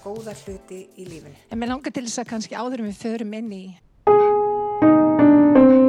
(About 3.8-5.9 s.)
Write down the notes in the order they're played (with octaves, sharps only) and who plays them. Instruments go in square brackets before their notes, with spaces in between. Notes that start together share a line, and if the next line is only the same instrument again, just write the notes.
[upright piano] G#4
D#4
D4
C4